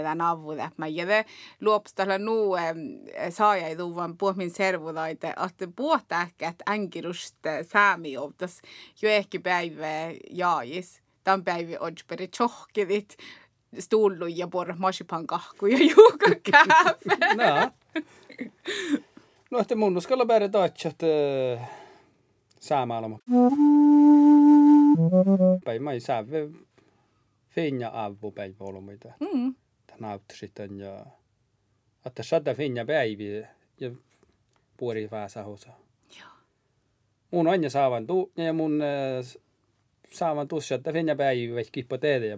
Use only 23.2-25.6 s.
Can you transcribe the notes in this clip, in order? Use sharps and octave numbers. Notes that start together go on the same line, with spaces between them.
B3
C#4
D4
E3
F#3
G3
F#3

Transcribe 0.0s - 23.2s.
tämän avuda. Mä ja det luopstalla nu saaja ei tuvan puh min servudaite, että puhta ehkä, että änkirust säämi joutas jo ehkä päivä jaajis. Tämän päivä odsperi tjohkivit stulluja por marsipankahkuja juuka kääfe. no. Että mun uskalla bära tatsa, että saamaalama